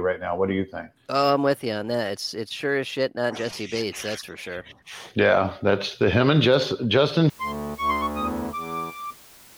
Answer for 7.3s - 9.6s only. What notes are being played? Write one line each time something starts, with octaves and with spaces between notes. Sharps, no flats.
D2 C6
D2 C#6
C6
C#6
E2 D#6
E2 D6